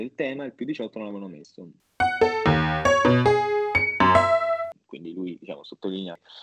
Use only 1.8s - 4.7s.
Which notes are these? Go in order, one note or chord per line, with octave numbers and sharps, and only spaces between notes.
F#5
A4
D#2
C#5
B2
G#4
C#7
F#2
E5